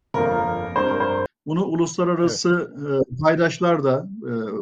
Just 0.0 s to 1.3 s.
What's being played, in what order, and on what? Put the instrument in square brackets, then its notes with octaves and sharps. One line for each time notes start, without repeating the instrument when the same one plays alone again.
[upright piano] G1 F2 F3 A#3 A#4
G2 G3 C4 C5
A#4
C5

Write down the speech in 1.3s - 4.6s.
Bunu uluslararası evet. e, paydaşlar da, e,